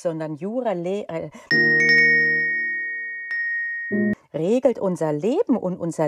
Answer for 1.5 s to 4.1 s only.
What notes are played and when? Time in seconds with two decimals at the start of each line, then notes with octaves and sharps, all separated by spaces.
1.51 D#3 A#3 F4 A#6
1.80 C#7
1.89 A#6
1.98 C#7
3.31 A#6
3.90 A#2 G#3 F4